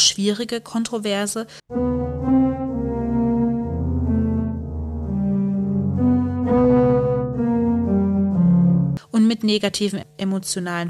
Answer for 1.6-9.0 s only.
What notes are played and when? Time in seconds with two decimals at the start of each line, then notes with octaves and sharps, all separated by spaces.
1.73 D#2 C#3 B3
2.20 C4
2.67 C#2 C3 A#3
3.62 E2 C3
4.08 A3
4.56 D#2 C#3
5.03 G3
5.50 F#2 C#3
5.97 B3
6.44 C#2 B2 B3
7.39 F2 C3 A#3
7.86 G3
8.33 D2 C#3 F3